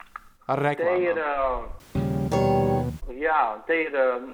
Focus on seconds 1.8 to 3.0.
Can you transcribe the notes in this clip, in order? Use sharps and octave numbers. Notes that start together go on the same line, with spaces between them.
D#2 A#2 C#3 F3 G3
B2 D#3 G3 C#5